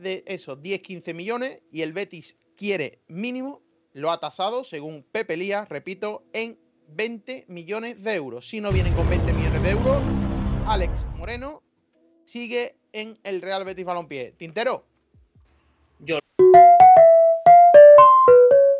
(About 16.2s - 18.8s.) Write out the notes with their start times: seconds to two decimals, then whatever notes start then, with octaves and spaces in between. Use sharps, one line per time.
16.39 F#4
16.54 F5
16.80 F#5
16.97 E5
17.46 F5
17.74 D5
17.98 C6
18.28 B4
18.51 C#5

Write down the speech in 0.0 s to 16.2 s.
de esos 10-15 millones y el Betis quiere mínimo, lo ha tasado, según Pepe Lías, repito, en 20 millones de euros. Si no vienen con 20 millones de euros, Alex Moreno sigue en el Real Betis Balompié. Tintero, Yo